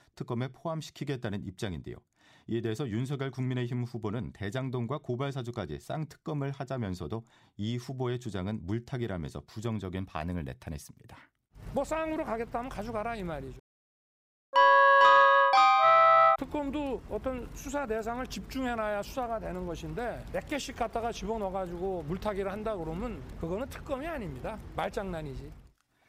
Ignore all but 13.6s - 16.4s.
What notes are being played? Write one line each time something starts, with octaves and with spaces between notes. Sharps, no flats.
C#5 B5
B5 D#6
G5 C6 D#6
E5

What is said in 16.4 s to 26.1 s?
특검도 어떤 수사 대상을 집중해놔야 수사가 되는 것인데 몇 개씩 갖다가 집어넣어가지고 물타기를 한다 그러면 그거는 특검이 아닙니다. 말장난이지.